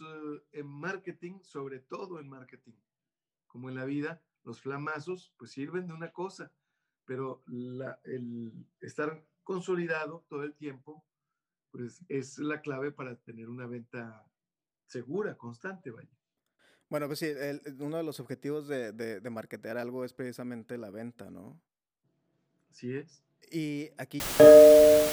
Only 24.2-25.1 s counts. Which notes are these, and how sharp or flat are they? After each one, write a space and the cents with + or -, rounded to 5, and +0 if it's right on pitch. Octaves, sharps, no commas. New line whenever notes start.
D4 +0 A#4 -40 D#5 -45